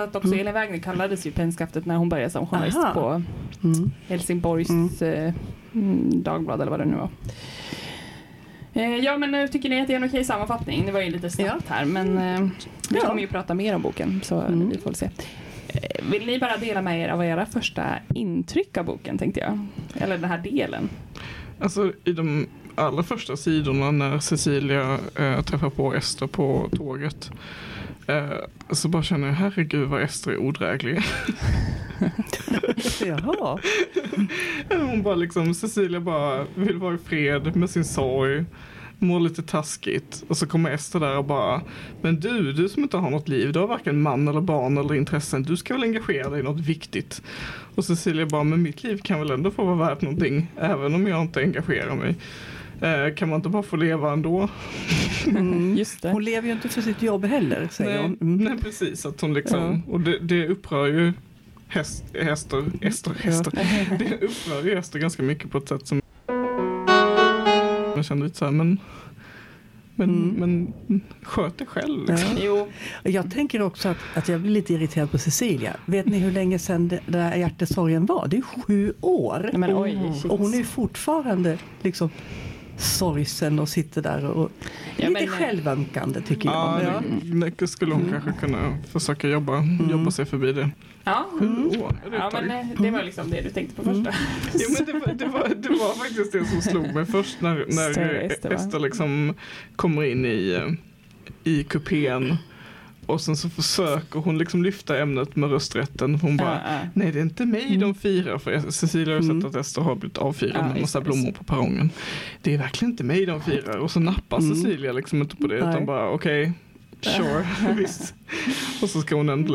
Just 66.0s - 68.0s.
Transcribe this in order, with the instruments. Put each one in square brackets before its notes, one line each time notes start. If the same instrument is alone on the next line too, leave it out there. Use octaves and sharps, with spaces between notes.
[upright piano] B3
B3
F#3
[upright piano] G#3 [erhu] F#4
[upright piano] A3 [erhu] F#4
[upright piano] G#3 [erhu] G#4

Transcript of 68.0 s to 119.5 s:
jag kände lite så här, men men, Mm. men sköt dig själv. Liksom. Ja. Jo, Jag tänker också att, att jag blir lite irriterad på Cecilia. Vet ni hur länge sedan det- den här hjärtesorgen var? Det är sju år. Men oj, shit. och hon är ju fortfarande liksom sorgsen och sitter där och Ja, lite men- självömkande tycker jag. Ja, det, skulle hon kanske kunna försöka jobba, Mm. jobba sig förbi det. ja. Sju år, det ja men eh, det var liksom det du tänkte på första. Ja, men det, var, det, var, det var faktiskt det som slog mig först när, när eh? Ester liksom kommer in i, eh, i kupén. Och sen så försöker hon liksom lyfta ämnet med rösträtten. Hon bara, Ja, ja. nej det är inte mig de firar. För Cecilia har ju Mm. sett att Ester har blivit avfirad Ja, med massa blommor på perrongen. Det är verkligen inte mig de firar. Och så nappar Mm. Cecilia liksom inte på det. Utan bara, okej, sure, visst. Och så ska hon ändå